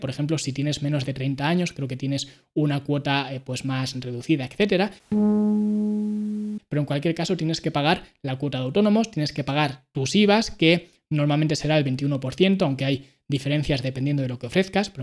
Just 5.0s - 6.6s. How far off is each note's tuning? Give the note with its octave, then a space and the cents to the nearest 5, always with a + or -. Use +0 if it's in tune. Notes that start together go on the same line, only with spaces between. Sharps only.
G#3 +25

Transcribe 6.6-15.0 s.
Pero en cualquier caso tienes que pagar la cuota de autónomos, tienes que pagar tus IVAs, que normalmente será el 21%, aunque hay diferencias dependiendo de lo que ofrezcas, pero